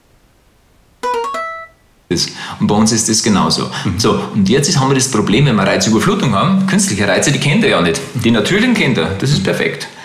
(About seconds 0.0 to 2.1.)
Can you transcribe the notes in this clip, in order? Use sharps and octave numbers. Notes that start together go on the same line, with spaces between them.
B4
A#4
C#5
E5